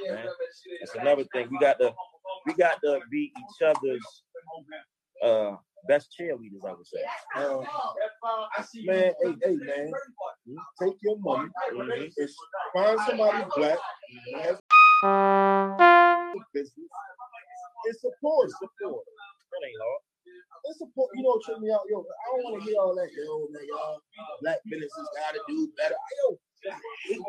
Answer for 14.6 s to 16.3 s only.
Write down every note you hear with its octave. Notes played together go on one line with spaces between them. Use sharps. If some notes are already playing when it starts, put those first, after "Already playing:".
D#6
G3
F4